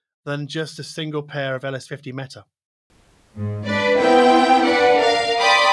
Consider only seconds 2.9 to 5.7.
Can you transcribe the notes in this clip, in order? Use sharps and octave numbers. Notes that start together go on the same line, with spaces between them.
G#2
D4 B4 D5
B3 C4 E4 G5
D4 B4 D5 F#5
A#4 F5
D5 G5 B5 C6 D6 D#6